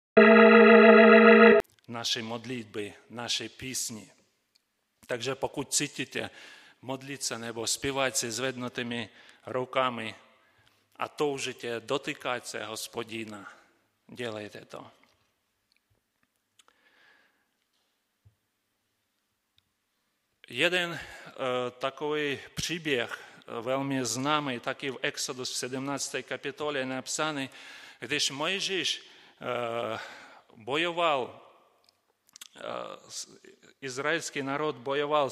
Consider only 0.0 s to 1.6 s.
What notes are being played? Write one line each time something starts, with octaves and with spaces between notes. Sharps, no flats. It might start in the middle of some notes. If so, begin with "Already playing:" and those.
A3 G#4 A#4 E5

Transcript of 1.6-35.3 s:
naše modlitby, naše písni. Takže pokud cítíte modlit se nebo zpívat si zvednutými rukami a toužíte dotýkat se hospodina, dělejte to. Jeden uh, takový příběh velmi známý, taky v Exodus v 17. kapitole je napsaný, když Mojžíš bojoval, Ізраїльський народ воював